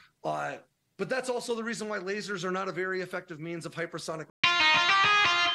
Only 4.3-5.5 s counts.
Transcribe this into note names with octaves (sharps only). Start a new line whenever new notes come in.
F4
D#4
F4
G4
G#4
F4